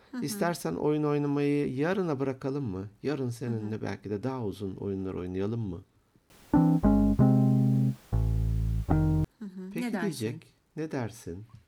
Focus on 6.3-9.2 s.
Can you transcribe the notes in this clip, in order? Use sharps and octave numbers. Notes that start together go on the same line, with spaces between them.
E3 C4 D4
G1 G#3 C#4
C3 G#3 C4
A1
F1 B2 D#3